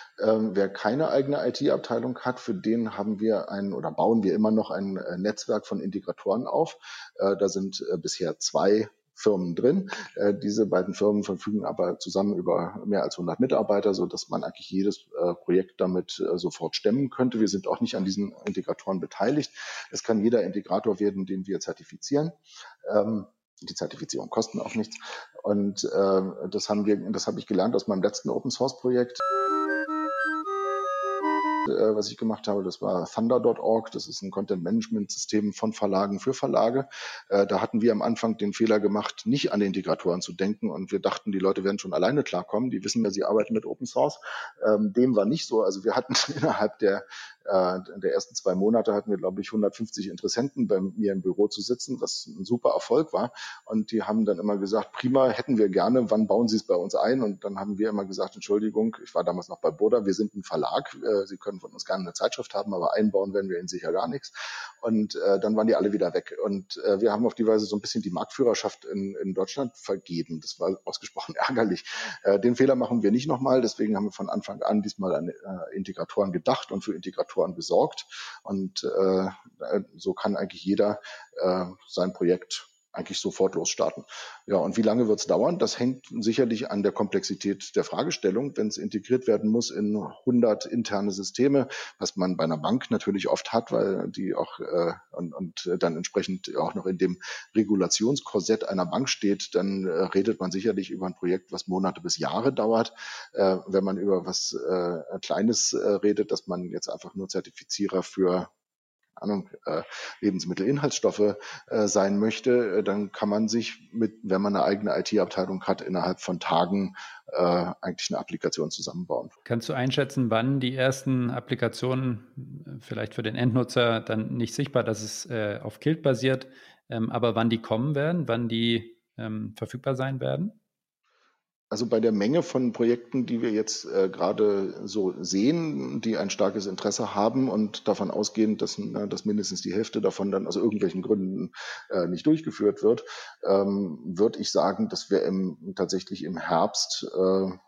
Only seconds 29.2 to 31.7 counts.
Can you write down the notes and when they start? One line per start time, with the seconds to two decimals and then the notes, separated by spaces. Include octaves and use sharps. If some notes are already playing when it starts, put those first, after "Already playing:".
Already playing: C#5 E6
29.29 G4
29.48 D#4
29.67 C#5 G6
29.86 D#4 E6
30.05 C#5
30.18 G6
30.25 D#4
30.32 E6
30.44 G4 D#6
30.65 C#5
30.83 C#5
31.02 G4
31.21 D#4 B5
31.42 D#4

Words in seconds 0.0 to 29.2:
Ähm, wer keine eigene IT-Abteilung hat, für den haben wir ein oder bauen wir immer noch ein äh, Netzwerk von Integratoren auf. Äh, da sind äh, bisher zwei Firmen drin. Äh, diese beiden Firmen verfügen aber zusammen über mehr als 100 Mitarbeiter, so dass man eigentlich jedes äh, Projekt damit äh, sofort stemmen könnte. Wir sind auch nicht an diesen Integratoren beteiligt. Es kann jeder Integrator werden, den wir zertifizieren. Ähm, die Zertifizierung kosten auch nichts. Und äh, das haben wir, das habe ich gelernt aus meinem letzten Open Source Projekt,